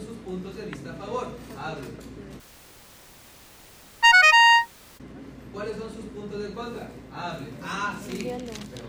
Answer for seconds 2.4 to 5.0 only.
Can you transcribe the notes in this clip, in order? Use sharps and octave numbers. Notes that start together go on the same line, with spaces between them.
A#5
F#5
D#5
A#5